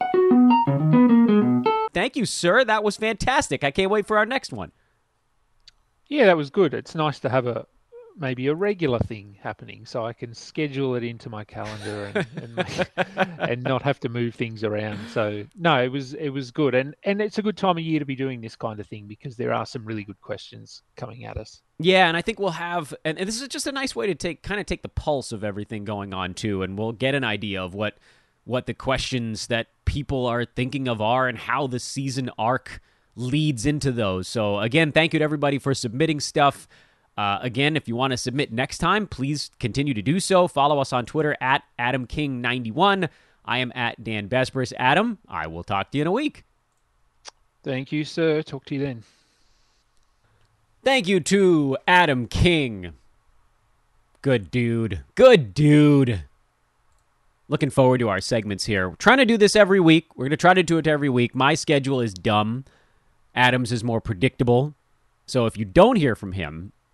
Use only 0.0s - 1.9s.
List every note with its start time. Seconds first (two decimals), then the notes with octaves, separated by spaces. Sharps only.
0.01 F#5
0.14 F#4
0.31 B3
0.50 A#5
0.67 C#3
0.80 D#3
0.93 B3
1.09 A#3
1.28 G#3
1.42 B2
1.66 A4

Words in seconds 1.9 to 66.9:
Thank you, sir. That was fantastic. I can't wait for our next one. Yeah, that was good. It's nice to have a maybe a regular thing happening, so I can schedule it into my calendar and and, make, and not have to move things around. So no, it was it was good, and and it's a good time of year to be doing this kind of thing because there are some really good questions coming at us. Yeah, and I think we'll have, and, and this is just a nice way to take kind of take the pulse of everything going on too, and we'll get an idea of what what the questions that people are thinking of are and how the season arc leads into those. So again, thank you to everybody for submitting stuff. Uh, again, if you want to submit next time, please continue to do so. Follow us on Twitter at AdamKing91. I am at Dan Besbris. Adam, I will talk to you in a week. Thank you, sir. Talk to you then. Thank you to Adam King. Good dude. Good dude. Looking forward to our segments here. We're trying to do this every week. We're going to try to do it every week. My schedule is dumb. Adams is more predictable. So if you don't hear from him,